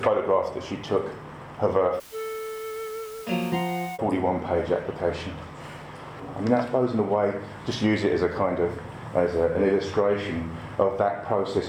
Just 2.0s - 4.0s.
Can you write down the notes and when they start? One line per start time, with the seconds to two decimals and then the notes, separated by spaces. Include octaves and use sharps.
2.11 A4
3.27 F3 F#3 A#3
3.52 F3 F#5 A#5 C6